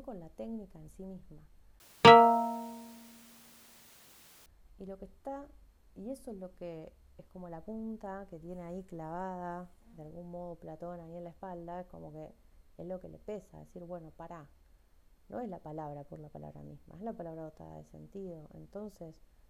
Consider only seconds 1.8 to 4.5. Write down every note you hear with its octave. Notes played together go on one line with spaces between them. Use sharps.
A#3 E5